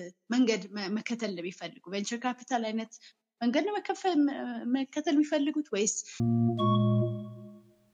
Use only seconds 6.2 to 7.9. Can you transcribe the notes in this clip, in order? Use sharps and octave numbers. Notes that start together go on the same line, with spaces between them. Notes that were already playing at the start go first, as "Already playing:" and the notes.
Already playing: A#2 A#3
A#2 G#3 C#6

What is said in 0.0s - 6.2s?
መንገድ መከተል እንደሚፈልጉ venture capital አይነት መንገድ መከተል የሚፈልጉት ወይስ